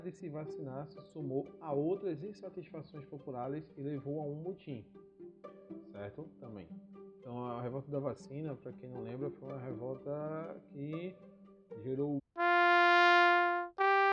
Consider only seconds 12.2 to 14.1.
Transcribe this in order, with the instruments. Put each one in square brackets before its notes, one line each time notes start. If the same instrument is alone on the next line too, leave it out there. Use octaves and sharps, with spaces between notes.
[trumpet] F4
G4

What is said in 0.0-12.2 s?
de se vacinar se somou a outras insatisfações populares e levou a um motim, certo? Também. Então a revolta da vacina, para quem não lembra, foi uma revolta que gerou